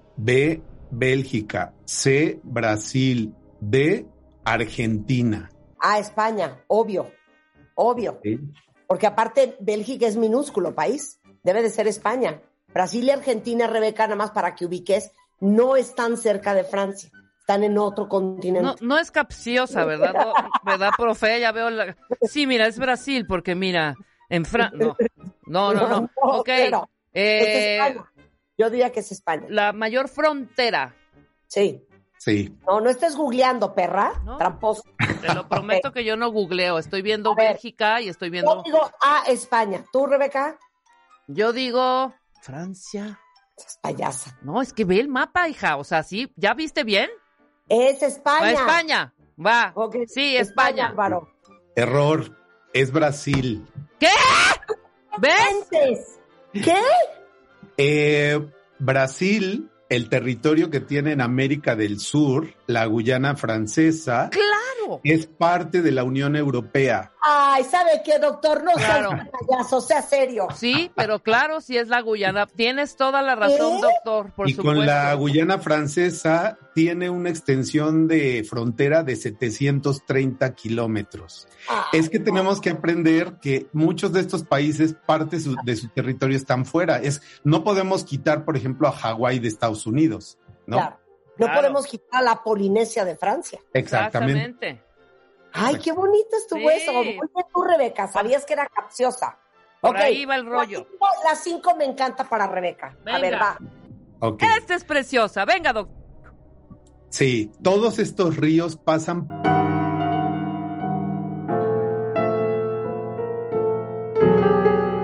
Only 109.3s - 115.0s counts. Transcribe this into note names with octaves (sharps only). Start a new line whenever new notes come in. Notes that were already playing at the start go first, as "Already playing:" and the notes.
Already playing: G2 D#3 G3 F5
G2 D#3 G3 F#5
F5
G2 D#3 G3 F#5
G2 D#3 G3 F#5
A#2 F3 A3
A#2 F3 A3 E5
A#2 F3 A3 B4
A#4
A#2 F3 A3 A4
A4
E2 B2 F#3 G#4
G#4
G4
G#4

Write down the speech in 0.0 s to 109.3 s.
B, Bélgica. C, Brasil. D, Argentina. Ah, España, obvio. Obvio. Porque aparte, Bélgica es minúsculo país. Debe de ser España. Brasil y Argentina, Rebeca, nada más para que ubiques, no están cerca de Francia. Están en otro continente. No, no es capciosa, ¿verdad? No, ¿Verdad, profe? Ya veo la... Sí, mira, es Brasil, porque mira, en Francia... No, no, no, no. Ok. pero es Eh, España. Yo diría que es España. la mayor frontera. Sí. Sí. No, no estés googleando, perra. No. Tramposo. Te lo prometo que yo no googleo. Estoy viendo A ver. Bélgica y estoy Yo viendo... digo A, España. ¿Tú, Rebeca? Yo digo... Francia. Es payasa. No, es que ve el mapa, hija. O sea, ¿sí? ¿Ya viste bien? Es España. Va España. Va. Ok, Sí, España. Álvaro. Error. Es Brasil. ¿Qué? ¿Ves? ¿Qué? Eh, Brasil, el territorio que tiene en América del Sur, la Guyana francesa, Claro. Es parte de la Unión Europea. Ay, ¿sabe qué, doctor? No Claro. seas payaso, sea serio. Sí, pero claro, si es la Guyana. Tienes toda la razón, ¿Eh? doctor, por y supuesto. con la Guyana francesa tiene una extensión de frontera de 730 kilómetros. Ay, Es que tenemos que aprender que muchos de estos países, parte su- de su territorio están fuera. Es, no podemos quitar, por ejemplo, a Hawái de Estados Unidos, ¿no? claro. No Claro. podemos quitar a la Polinesia de Francia. Exactamente. Ay, qué bonito estuvo Sí. eso. Muy bien tú, Rebeca. Sabías que era capciosa. Por Ok, ahí va el rollo. Las cinco, me encanta para Rebeca. Venga. A ver, va. Ok. Esta es preciosa. Venga, doctor. Sí, todos estos ríos pasan